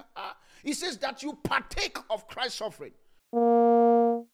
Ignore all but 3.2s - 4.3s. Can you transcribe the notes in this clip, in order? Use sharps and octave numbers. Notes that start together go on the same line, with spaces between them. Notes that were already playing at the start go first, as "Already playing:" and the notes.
A#3